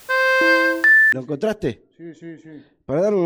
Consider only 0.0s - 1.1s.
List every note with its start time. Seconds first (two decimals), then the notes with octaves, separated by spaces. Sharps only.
0.09 C5
0.41 E4
0.84 A6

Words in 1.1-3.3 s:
¿Lo sí. encontraste? Sí, sí, sí. Para dar un